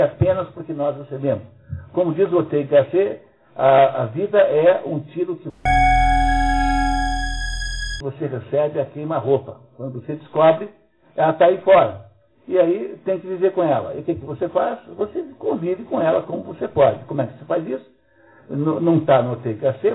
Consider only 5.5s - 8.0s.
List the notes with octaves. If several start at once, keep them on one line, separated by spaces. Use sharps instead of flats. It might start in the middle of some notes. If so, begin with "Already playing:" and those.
E1 C#4 F#5 G#6